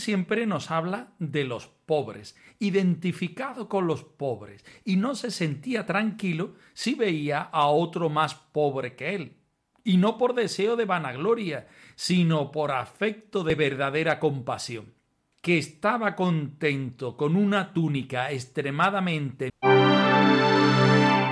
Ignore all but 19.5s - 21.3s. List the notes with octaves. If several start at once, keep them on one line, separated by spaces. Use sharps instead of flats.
C3 G3 D4 G4 G5
A4 A5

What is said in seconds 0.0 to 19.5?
siempre nos habla de los pobres, identificado con los pobres, y no se sentía tranquilo si veía a otro más pobre que él. Y no por deseo de vanagloria, sino por afecto de verdadera compasión que estaba contento con una túnica extremadamente